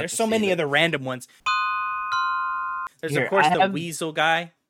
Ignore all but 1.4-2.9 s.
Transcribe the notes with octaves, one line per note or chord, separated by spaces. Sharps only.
C6 D#6 F#6 D#7
C6 F6